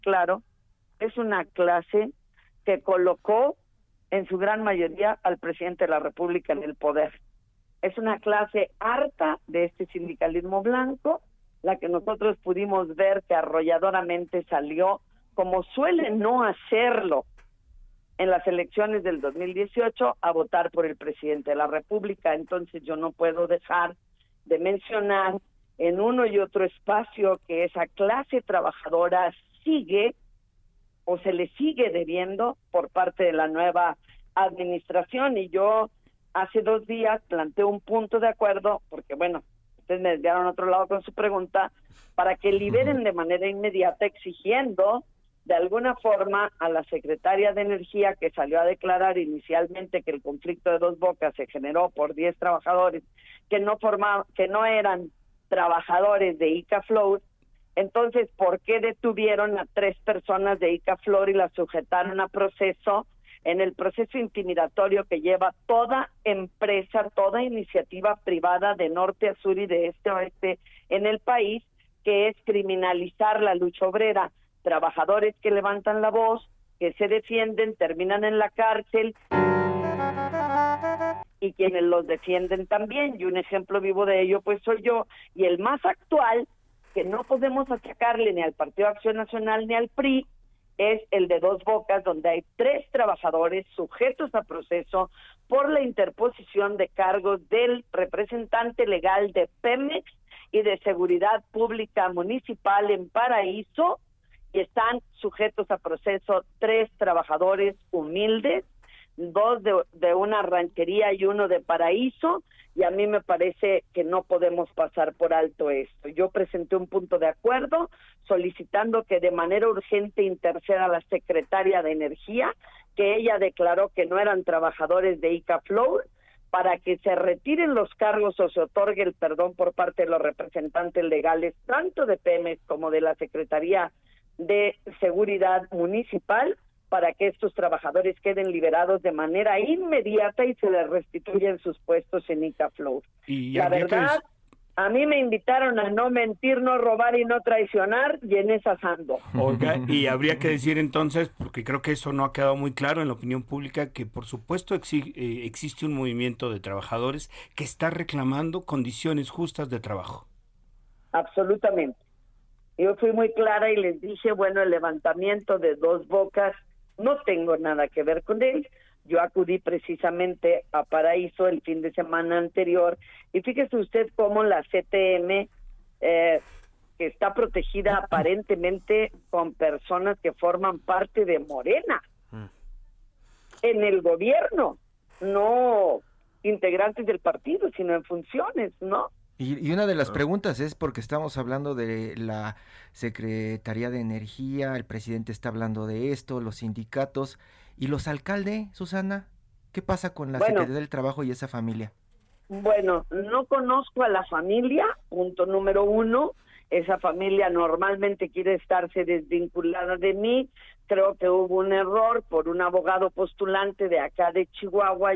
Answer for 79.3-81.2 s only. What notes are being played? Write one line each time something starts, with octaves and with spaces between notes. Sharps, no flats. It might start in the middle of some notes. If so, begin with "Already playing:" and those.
G2 D3 F#3 A#4
E4
C#4
C#4
E4
D4
C#4
D4
E4
E4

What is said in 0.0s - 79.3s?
claro, es una clase que colocó en su gran mayoría al presidente de la República en el poder. Es una clase harta de este sindicalismo blanco, la que nosotros pudimos ver que arrolladoramente salió, como suele no hacerlo en las elecciones del 2018 a votar por el presidente de la República. Entonces yo no puedo dejar de mencionar en uno y otro espacio que esa clase trabajadora sigue o se le sigue debiendo por parte de la nueva administración y yo hace dos días planteé un punto de acuerdo porque bueno ustedes me desviaron a otro lado con su pregunta para que liberen de manera inmediata exigiendo de alguna forma a la secretaria de Energía que salió a declarar inicialmente que el conflicto de dos bocas se generó por 10 trabajadores que no formaban, que no eran trabajadores de ICAFLOR, entonces ¿por qué detuvieron a tres personas de ICAFLOR y las sujetaron a proceso en el proceso intimidatorio que lleva toda empresa, toda iniciativa privada de norte a sur y de este a oeste en el país, que es criminalizar la lucha obrera? trabajadores que levantan la voz, que se defienden, terminan en la cárcel